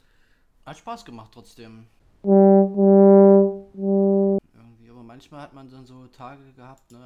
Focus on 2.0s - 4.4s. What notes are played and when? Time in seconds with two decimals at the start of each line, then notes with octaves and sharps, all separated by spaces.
2.27 G3
2.77 G3
3.77 G3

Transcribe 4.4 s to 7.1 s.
Irgendwie. Aber manchmal hat man dann so Tage gehabt, ne?